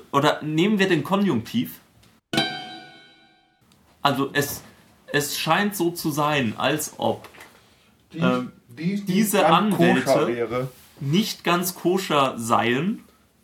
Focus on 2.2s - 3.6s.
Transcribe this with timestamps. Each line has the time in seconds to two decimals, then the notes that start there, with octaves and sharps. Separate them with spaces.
2.33 F#5 G5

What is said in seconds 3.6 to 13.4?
Also es, es scheint so zu sein, als ob Die, Ähm, die, diese ganz Anwälte- nicht ganz koscher seien